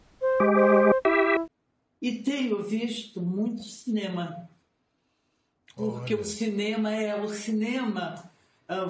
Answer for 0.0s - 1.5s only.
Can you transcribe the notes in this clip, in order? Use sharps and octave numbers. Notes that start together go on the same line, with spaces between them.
C5
G#3 G4
C5
E4 G4 E5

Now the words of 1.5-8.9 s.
E tenho visto muito cinema, porque Olha. o cinema é o cinema. Uh,